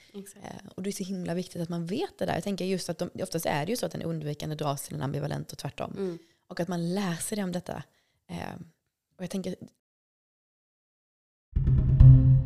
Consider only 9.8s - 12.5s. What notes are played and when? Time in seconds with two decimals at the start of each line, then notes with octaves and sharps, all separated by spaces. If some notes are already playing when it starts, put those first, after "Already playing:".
11.56 C#3
11.67 C3
11.78 D#3
11.89 C#3
12.00 C3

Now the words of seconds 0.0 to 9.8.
Eh, och det är så himla viktigt att man vet det där. Jag tänker just att de, oftast är det ju så att en undvikande dras till en ambivalent och tvärtom. Mm. Och att man lär sig det om detta. Eh, och jag tänker